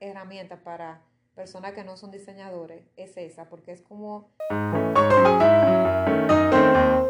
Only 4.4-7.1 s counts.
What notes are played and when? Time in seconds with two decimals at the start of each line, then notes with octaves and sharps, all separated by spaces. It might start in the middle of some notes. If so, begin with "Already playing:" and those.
Already playing: D#5
4.50 G#2
4.72 E3 A3 C#4
4.95 G#2 C#5 C#6
5.10 C5 C6
5.17 F#3 C#4
5.25 G#4 G#5
5.40 G#2 E4 E5
5.63 F#3 C#4
5.85 F#2
6.07 D#3 A3 C#4
6.29 F#2 D#4 D#5
6.52 D#3 A3 C4 C#4 C5
6.75 D#2